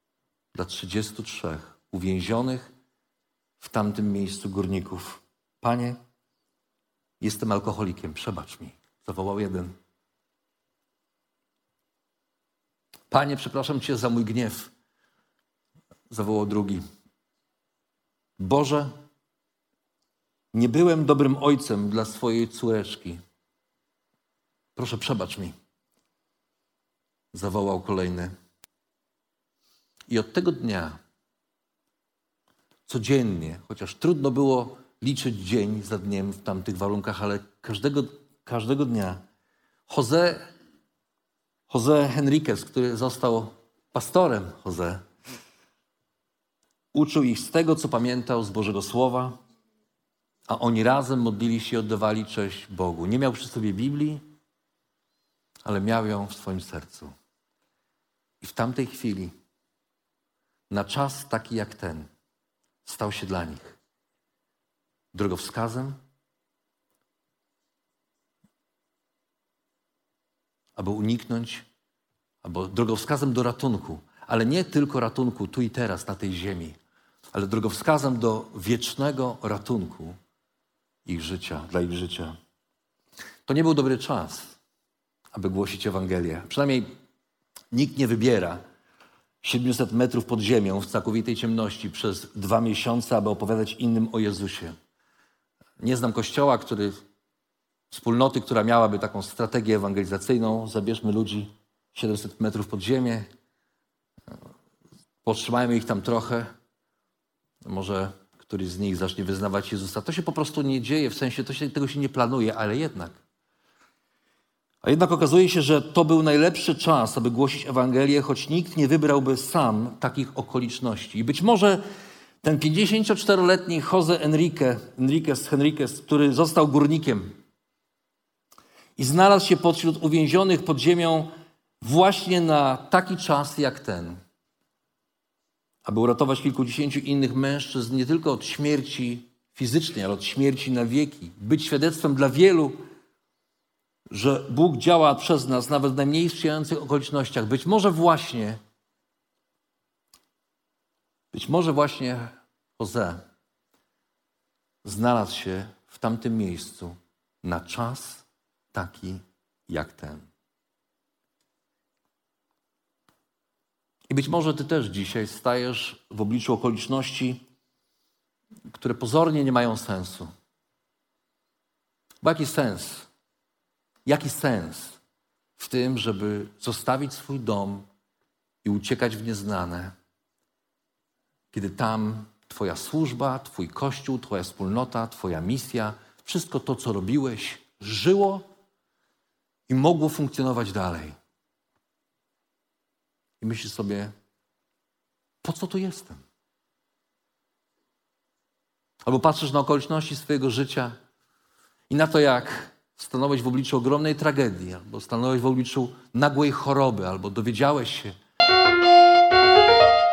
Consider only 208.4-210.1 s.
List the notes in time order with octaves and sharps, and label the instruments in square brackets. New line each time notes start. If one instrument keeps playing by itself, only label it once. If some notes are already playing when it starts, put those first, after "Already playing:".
Already playing: [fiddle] F5
[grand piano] F#4
F4
[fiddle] F5
[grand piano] F#4 [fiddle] F5
[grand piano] F#4
G#4
A#4
D#5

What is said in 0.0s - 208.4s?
dla 33 uwięzionych w tamtym miejscu górników. Panie, jestem alkoholikiem, przebacz mi, zawołał jeden. Panie, przepraszam Cię za mój gniew. Zawołał drugi. Boże, nie byłem dobrym ojcem dla swojej córeczki. Proszę, przebacz mi. Zawołał kolejny. I od tego dnia codziennie, chociaż trudno było liczyć dzień za dniem w tamtych warunkach, ale każdego, każdego dnia Jose, Jose Henriquez, który został pastorem Jose, uczył ich z tego, co pamiętał z Bożego Słowa, a oni razem modlili się i oddawali cześć Bogu. Nie miał przy sobie Biblii, ale miał ją w swoim sercu. I w tamtej chwili, na czas taki jak ten, stał się dla nich drogowskazem, aby uniknąć, albo drogowskazem do ratunku, ale nie tylko ratunku tu i teraz na tej ziemi, ale drogowskazem do wiecznego ratunku ich życia, dla ich życia. To nie był dobry czas, aby głosić Ewangelię. Przynajmniej nikt nie wybiera 700 metrów pod ziemią w całkowitej ciemności przez dwa miesiące, aby opowiadać innym o Jezusie. Nie znam kościoła, który, wspólnoty, która miałaby taką strategię ewangelizacyjną. Zabierzmy ludzi 700 metrów pod ziemię, potrzymajmy ich tam trochę. Może któryś z nich zacznie wyznawać Jezusa. To się po prostu nie dzieje, w sensie to się, tego się nie planuje, ale jednak. A jednak okazuje się, że to był najlepszy czas, aby głosić Ewangelię, choć nikt nie wybrałby sam takich okoliczności. I być może ten 54-letni Jose Enrique, Enriquez, Henriquez, który został górnikiem i znalazł się pośród uwięzionych pod ziemią właśnie na taki czas jak ten, aby uratować kilkudziesięciu innych mężczyzn nie tylko od śmierci fizycznej, ale od śmierci na wieki, być świadectwem dla wielu, że Bóg działa przez nas nawet w najmniej sprzyjających okolicznościach. Być może właśnie, być może właśnie Jose znalazł się w tamtym miejscu na czas taki jak ten. I być może Ty też dzisiaj stajesz w obliczu okoliczności, które pozornie nie mają sensu. Bo jaki sens? Jaki sens w tym, żeby zostawić swój dom i uciekać w nieznane, kiedy tam Twoja służba, Twój kościół, Twoja wspólnota, Twoja misja, wszystko to, co robiłeś, żyło i mogło funkcjonować dalej. I myślisz sobie, po co tu jestem? Albo patrzysz na okoliczności swojego życia i na to, jak stanąłeś w obliczu ogromnej tragedii, albo stanąłeś w obliczu nagłej choroby, albo dowiedziałeś się,